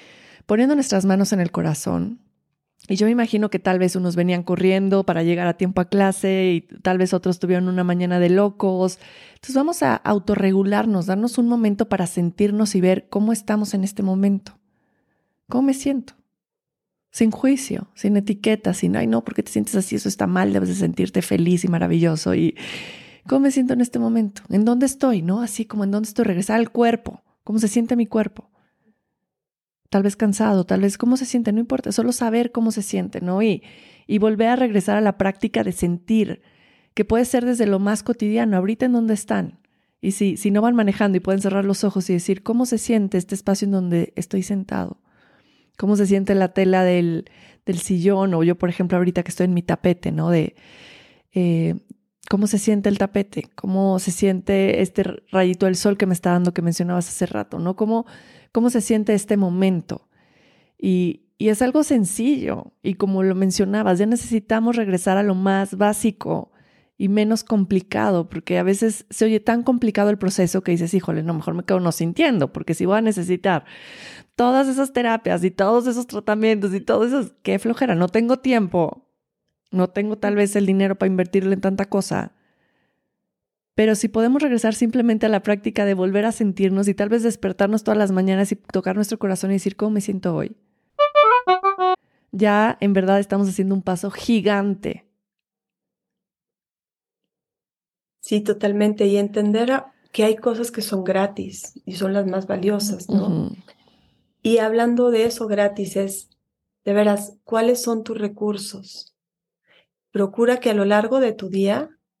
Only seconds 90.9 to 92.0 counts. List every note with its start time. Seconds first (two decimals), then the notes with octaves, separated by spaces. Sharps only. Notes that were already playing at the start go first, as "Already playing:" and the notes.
90.99 D5
91.15 D5
91.24 A4
91.32 B4
91.48 F#4
91.64 G4
91.80 F#4